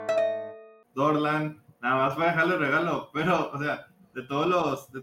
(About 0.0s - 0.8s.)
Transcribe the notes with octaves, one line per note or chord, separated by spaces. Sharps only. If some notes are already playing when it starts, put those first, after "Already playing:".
Already playing: G#2 A3
E5
D#5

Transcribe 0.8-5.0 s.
Dorlan nada más fue a dejarle el regalo, pero, o sea, de todos los, de